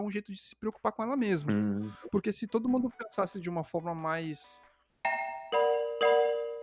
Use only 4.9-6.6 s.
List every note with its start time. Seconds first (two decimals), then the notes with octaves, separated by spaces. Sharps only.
5.05 E5 G5 A#5
5.52 A#4 D5 F#5 B5
6.01 A#4 D5 F#5 B5